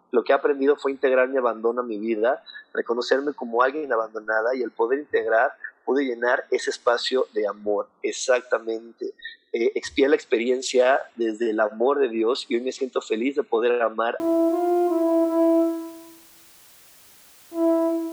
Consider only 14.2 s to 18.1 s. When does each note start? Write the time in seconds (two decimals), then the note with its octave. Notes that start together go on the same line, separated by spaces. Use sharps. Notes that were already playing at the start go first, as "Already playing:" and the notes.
Already playing: E4
14.51 F4
14.89 E4
15.27 E4
17.54 E4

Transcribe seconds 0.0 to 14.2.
lo que he aprendido fue integrar mi abandono a mi vida, reconocerme como alguien abandonada y el poder integrar pude llenar ese espacio de amor. Exactamente eh, la experiencia desde el amor de Dios y hoy me siento feliz de poder amar